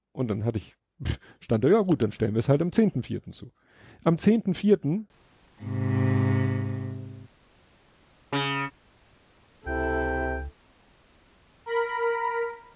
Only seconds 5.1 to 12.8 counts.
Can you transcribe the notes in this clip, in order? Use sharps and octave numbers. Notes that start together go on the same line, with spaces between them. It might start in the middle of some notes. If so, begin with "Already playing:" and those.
G#2 C3
C#3
C#2 C3 E4 A4 G5
A#4 B5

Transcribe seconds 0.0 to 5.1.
Und dann hatte ich, stand da, ja gut, dann stellen wir es halt am 10.4. zu. Am 10.4.